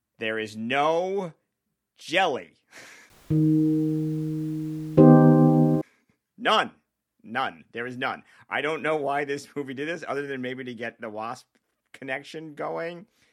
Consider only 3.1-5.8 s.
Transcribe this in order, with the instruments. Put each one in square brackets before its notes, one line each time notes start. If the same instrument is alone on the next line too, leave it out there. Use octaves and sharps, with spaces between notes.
[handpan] D#3
[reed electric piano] D#3 B3 [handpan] D#4 G4 C5